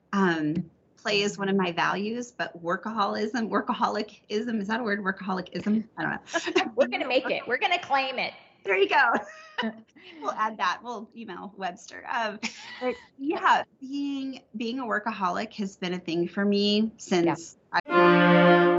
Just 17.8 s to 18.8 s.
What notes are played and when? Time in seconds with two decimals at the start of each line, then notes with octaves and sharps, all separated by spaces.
17.91 D4 F4
17.96 F3
18.45 F4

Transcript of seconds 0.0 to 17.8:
Um, play is one of my values, but workaholism, workaholicism, is that a word? Workaholicism? I don't know. We're going to make it. We're going to claim it. There you go. we'll add that. We'll email Webster. Um, but yeah, being being a workaholic has been a thing for me since yeah.